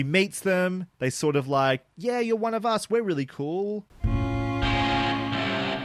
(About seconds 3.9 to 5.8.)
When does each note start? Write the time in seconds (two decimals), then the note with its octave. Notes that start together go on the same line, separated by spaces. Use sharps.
4.04 A2 C#4 F4
4.62 A2 F3 G#3
5.32 C2 C3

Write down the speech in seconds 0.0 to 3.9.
meets them. They sort of like, yeah, you're one of us. We're really cool.